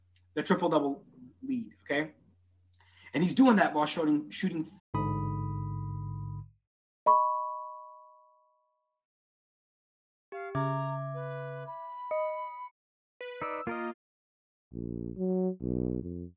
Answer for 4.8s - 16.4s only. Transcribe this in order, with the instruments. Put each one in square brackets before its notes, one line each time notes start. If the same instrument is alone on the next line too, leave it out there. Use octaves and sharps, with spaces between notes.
[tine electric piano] A1 G#2 D3 B5 D#6
[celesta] D#5 B5 C#6
[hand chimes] G4 [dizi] F5
[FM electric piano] C#3 [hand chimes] E5 D6 G#6 [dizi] A#5
[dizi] B4
B5
[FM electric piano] D#5 [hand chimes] C#7
[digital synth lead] B4
[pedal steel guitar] D#4 B4 D5 [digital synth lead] E6
[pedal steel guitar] A#3 A#4 D#5 [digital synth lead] F4
[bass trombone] A#1
F#3
B1
F2